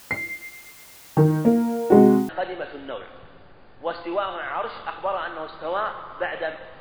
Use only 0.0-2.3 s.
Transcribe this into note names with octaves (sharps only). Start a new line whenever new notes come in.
C7
D#3
A#3
C3 G#3 F#4